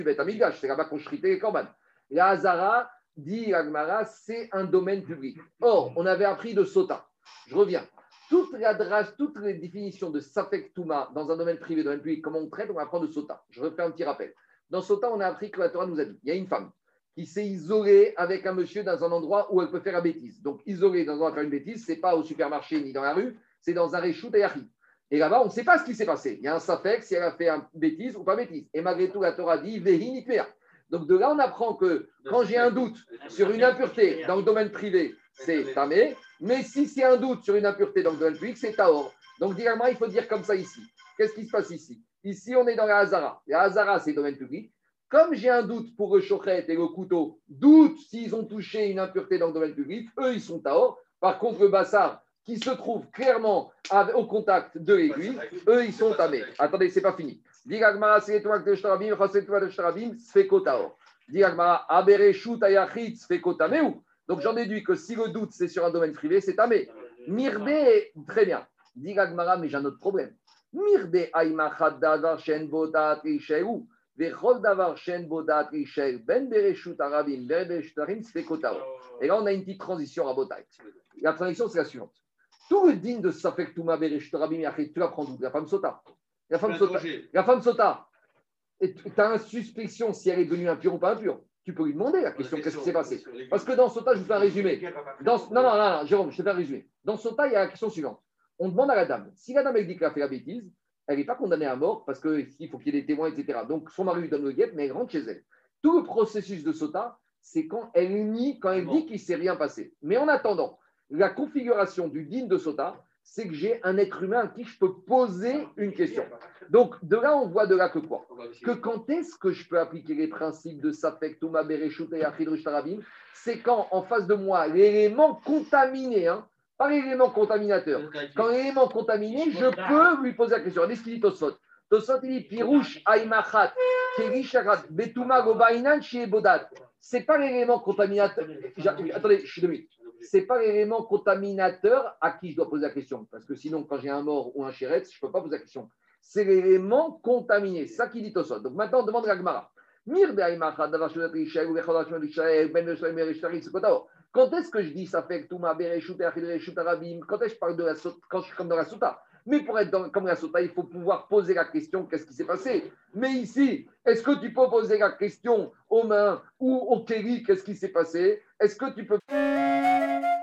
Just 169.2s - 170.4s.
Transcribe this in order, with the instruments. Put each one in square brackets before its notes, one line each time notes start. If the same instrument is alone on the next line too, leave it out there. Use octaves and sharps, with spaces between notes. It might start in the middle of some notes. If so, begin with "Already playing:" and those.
[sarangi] C#4 [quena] D5
[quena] F5
F#5
E5
F5
F5